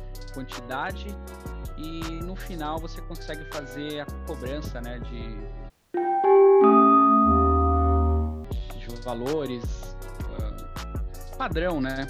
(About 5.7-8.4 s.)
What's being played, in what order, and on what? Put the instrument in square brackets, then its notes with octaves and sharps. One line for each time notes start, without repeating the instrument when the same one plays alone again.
[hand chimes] F4 G5
G4 G#5
[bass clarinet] A3 [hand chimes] C#4 D#6
[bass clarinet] D#2